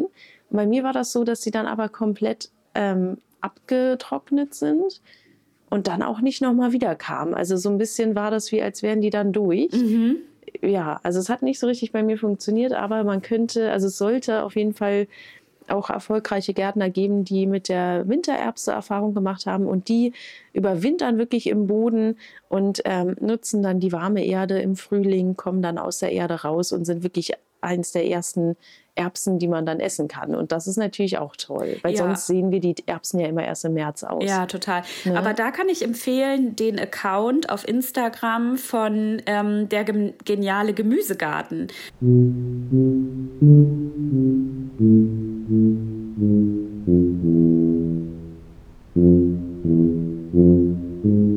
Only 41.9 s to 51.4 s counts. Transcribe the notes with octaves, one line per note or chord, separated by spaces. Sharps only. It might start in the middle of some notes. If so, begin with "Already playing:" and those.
B2
C3
D3
C3
A2
A2
G#2
F2
E2
F2
E2
F2
G#2